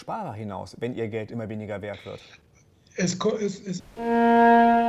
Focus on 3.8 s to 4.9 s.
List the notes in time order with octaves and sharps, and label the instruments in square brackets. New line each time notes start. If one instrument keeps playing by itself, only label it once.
[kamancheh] A#3